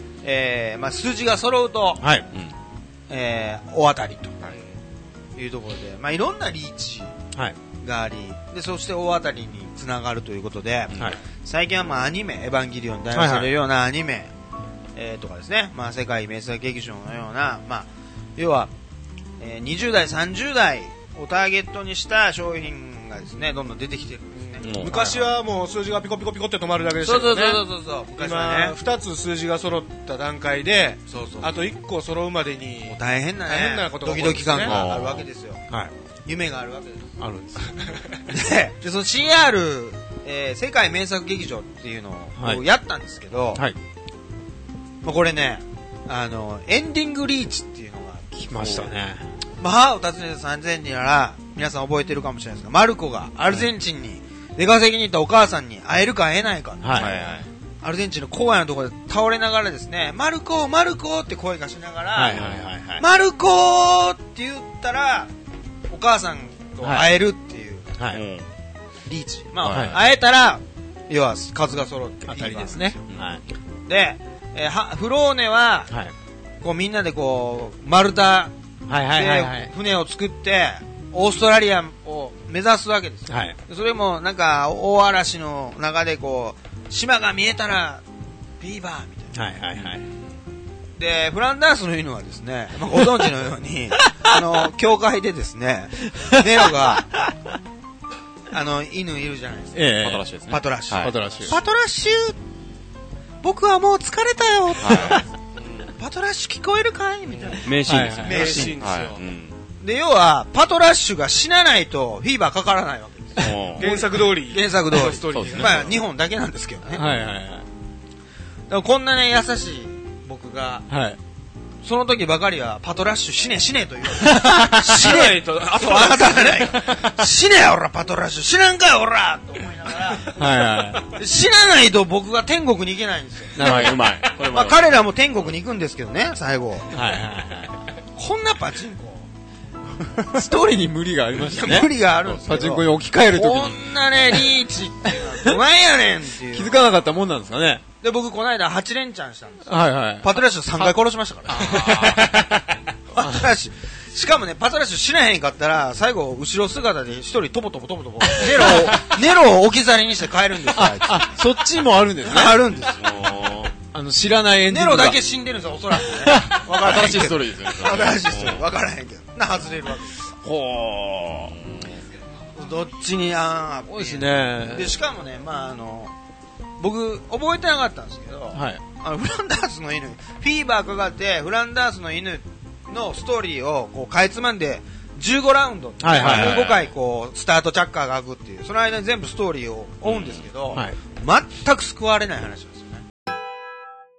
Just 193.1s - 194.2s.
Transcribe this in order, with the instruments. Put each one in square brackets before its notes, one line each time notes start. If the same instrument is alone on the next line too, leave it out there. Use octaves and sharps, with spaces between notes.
[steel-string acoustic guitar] B4 [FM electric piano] G5 E6 G#6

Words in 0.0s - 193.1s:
えー、まあ、数字が揃うと、はい。えー、大当たりはい。というところで、まあ、いろんなリーチはい。があり、で、そして大当たりにつながるということで、はい。最近はまあアニメ、エヴァンゲリオンに代表されるようなアニメ、えーとかですね、まあ世界名作劇場のような、まあ、要は、えー20代、30代 をターゲットにした商品がですね、どんどん出てきてるんですね。昔はもう数字がピコピコピコって止まるだけでしたそうけどね。そうそうそうそう、昔は今、ね。二つ数字が揃った段階で、そうそうあと一個揃うまでに、大変なね、大変なことがドキドキ感があるわけですよ。はい。夢があるわけです。あるんです。で、でその CR、えー世界名作劇場っていうのはいをやったんですけど、はい。まあこれね、あの、エンディングリーチっていうのが来ましたね。まあ、母を訪ねた3000人なら、皆さん覚えてるかもしれないですが、マルコがアルゼンチンに 出稼ぎに行ったお母さんに会えるか会えないか、はい。はいアルゼンチンの郊外のところで倒れながらですね、マルコ、マルコって声がしながら、はいはいはいはい。マルコって言ったら、お母さんと会えるっていうはい。リーチ。まあ、はい会えたら、要は数が揃って当たりですね。はい。で、えーはフローネは、はい。こうみんなでこう、丸太はいはいはいはでい。船を作って、オーストラリアを目指すわけですよ。はい。それもなんか大嵐の中でこう島が見えたらビーバーみたいはいはいはい。なでフランダースの犬はですね、まあ、ご存知のようにあの教会でですねネロがあの犬いるじゃないですかええ。パトラッシュですね。パトラッシュ、パトラッシュ。パトラッシュ僕はもう疲れたよ、パトラッシュ聞こえるかい？みたいな名シーンですよね。名シーンですはい。よ。うん。で要はパトラッシュが死なないとフィーバーかからないわけですもう原作通り。原作通りまあ日本だけなんですけどね、はいはいはい。だからこんなね、優しい僕が、はい。その時ばかりは、パトラッシュ死ね死ねと言われて、 死なないと、あとそう当たらない。死ねやおら、パトラッシュ。死なんかよ、おらと思いながはいはら、死なないと僕は天国に行けないんですよ。うまい。まあ彼らも天国に行くんですけどね、最後。こんなパチンコ、い。ストーリーに無理がありましたね。無理があるんですパチンコに置き換えるときこに。んなね、リーチっていうのはどないやねんっていう。気づかなかったもんなんですかね。で、僕この間8連チャンしたんですよ。はいはい。パトラッシュ3回殺しましたから。パトラッシュ。しかもね、パトラッシュ死なへんかったら、最後、後ろ姿で一人トボトボトボトボ、ネロを、ネロを置き去りにして帰るんですよ、あいつあ、 そっちもあるんですね。あるんですよ。あの、知らないエンディングが。ネロだけ死んでるんですよ、おそらくね。わからへんけど新しいストーリーですよね。新しいストーリー。わからへんけど。な、外れるわけですよ。ほどっちに、あー多いですね。で、しかもね、まああの、僕、覚えてなかったんですけど、はい。あの、フランダースの犬、フィーバーかかって、フランダースの犬のストーリーを、こう、かいつまんで、15ラウンド、はいはいはい15回、こう、スタートチャッカーが開くっていう、その間に全部ストーリーを追うんですけど、はい。全く救われない話なんですよね。